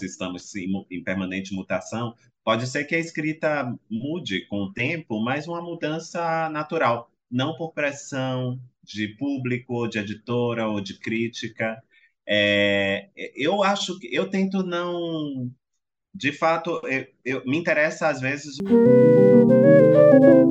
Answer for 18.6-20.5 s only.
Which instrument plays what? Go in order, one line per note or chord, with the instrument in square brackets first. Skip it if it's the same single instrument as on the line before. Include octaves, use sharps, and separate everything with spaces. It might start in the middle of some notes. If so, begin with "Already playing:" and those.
Already playing: [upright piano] G3
[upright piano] A#3 [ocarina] A#4
[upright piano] C3 [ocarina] B4
[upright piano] D#3
G3
A#3
[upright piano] C3 [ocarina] C5
[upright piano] D#3 [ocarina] C#5
[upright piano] A4 [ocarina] C5
[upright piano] C5 [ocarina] D5
[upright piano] C4 [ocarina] C#5
[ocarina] C#5
[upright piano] E4
[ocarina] C5